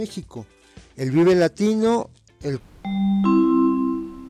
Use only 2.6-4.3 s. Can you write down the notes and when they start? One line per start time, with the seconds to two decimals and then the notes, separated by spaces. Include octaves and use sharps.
2.85 G3
3.24 C4 E4